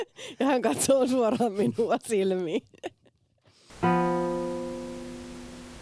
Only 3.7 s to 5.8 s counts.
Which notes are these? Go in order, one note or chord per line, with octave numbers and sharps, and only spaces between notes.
F3 B3